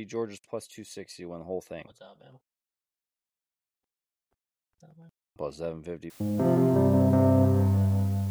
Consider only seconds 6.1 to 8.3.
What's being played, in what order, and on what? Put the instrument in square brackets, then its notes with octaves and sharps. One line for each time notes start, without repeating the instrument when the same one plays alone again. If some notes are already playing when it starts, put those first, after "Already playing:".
[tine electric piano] G#2
[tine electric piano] C3 [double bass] F3
[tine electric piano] C3
[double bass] G2 [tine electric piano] G3
[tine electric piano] C3
C3